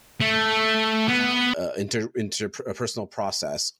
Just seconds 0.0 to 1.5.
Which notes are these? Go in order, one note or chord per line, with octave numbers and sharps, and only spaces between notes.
A3
B3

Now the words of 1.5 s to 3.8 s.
uh, inter, interpersonal process